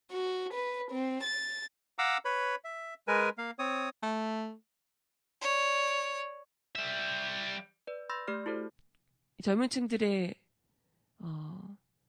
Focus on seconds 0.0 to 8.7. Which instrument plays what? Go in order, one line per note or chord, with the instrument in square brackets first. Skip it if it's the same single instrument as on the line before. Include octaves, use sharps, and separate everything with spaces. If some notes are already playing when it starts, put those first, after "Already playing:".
[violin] F#4
B4
C4
A6
[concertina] F5 F#5 A#5 D6 E6
B4 C#5 B5
E5
G#3 A#4 B4 G#5
A#3 F5
C4 C#5 D#6
[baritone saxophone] A3
[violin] C#5 D5
[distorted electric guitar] G3 E5
[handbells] B4 D5
B5 C6 E6 G6 A6 A#6
A3 G4 D5 F6
E4 F#4 A4 C5 D5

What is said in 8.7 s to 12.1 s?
젊은 층들의 어,